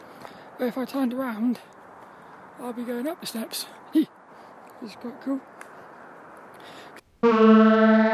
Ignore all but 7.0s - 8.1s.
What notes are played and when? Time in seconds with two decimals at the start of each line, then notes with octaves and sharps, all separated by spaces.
7.23 A#3
7.31 A3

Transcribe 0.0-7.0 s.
But if I turned around, I'll be going up the steps. it's quite cool. Because